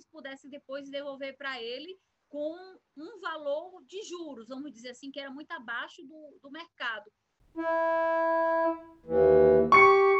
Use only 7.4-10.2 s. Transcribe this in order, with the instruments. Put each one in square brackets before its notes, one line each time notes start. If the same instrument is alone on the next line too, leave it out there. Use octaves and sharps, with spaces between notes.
[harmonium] E4
D#2 E3
[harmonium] G4 [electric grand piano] C#6 C#7